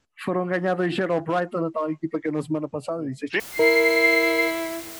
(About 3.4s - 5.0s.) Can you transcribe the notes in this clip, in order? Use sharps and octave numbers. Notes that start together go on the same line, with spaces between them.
E4 A#4 C7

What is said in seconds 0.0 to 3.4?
Foram ganhar 2-0 ao Brighton, a tal equipa que eu na semana passada disse: estes